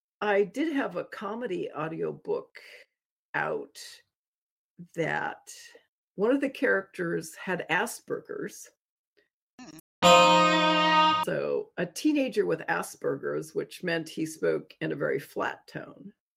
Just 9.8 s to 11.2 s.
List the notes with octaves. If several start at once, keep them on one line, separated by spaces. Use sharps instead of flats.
F3 D#4 F4 E5